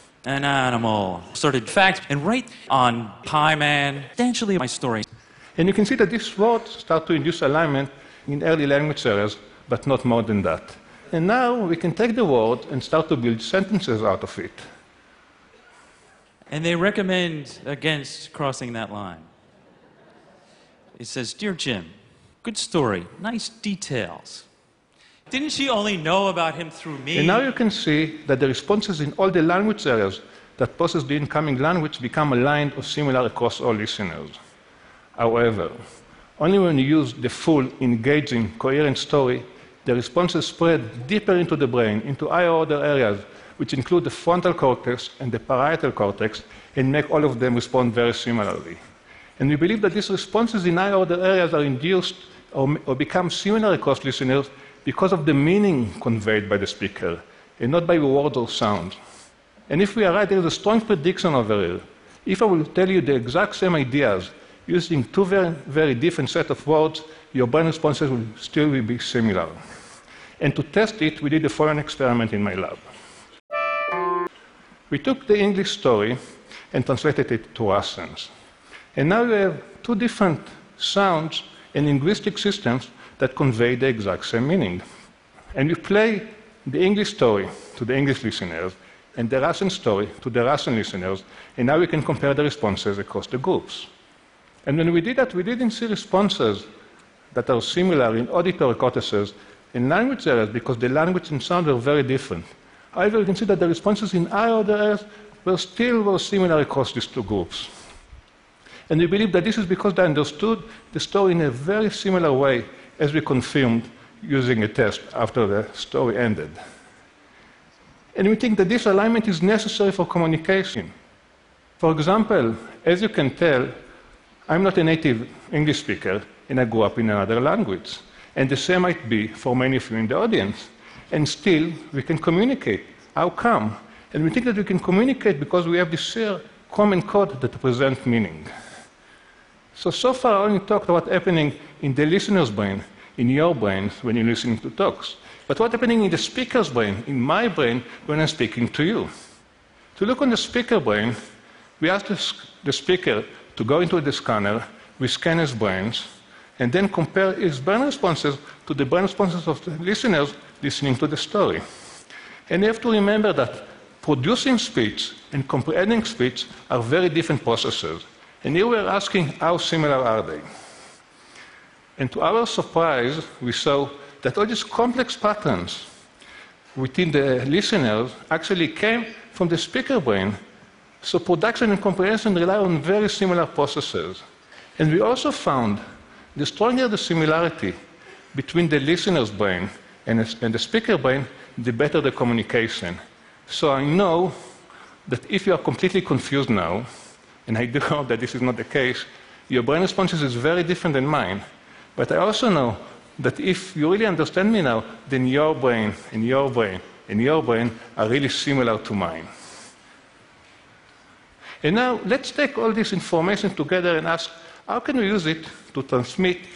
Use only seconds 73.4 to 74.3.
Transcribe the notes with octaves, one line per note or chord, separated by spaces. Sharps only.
D5 E5
F3 F#4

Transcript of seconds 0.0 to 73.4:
An animal, assorted fact, and right on Pie Man, essentially my story. And you can see that these words start to induce alignment in early language areas, but not more than that. And now we can take the word and start to build sentences out of it. And they recommend against crossing that line. It says, Dear Jim, good story, nice details. Didn't she only know about him through me? And now you can see that the responses in all the language areas that process the incoming language become aligned or similar across all listeners. However, only when you use the full, engaging, coherent story, the responses spread deeper into the brain, into higher order areas, which include the frontal cortex and the parietal cortex, and make all of them respond very similarly. And we believe that these responses in higher order areas are induced or, or become similar across listeners because of the meaning conveyed by the speaker, and not by words or sound. And if we are right, there is a strong prediction over here. If I will tell you the exact same ideas using two very, very different set of words, your brain responses will still be similar. And to test it, we did the following experiment in my lab.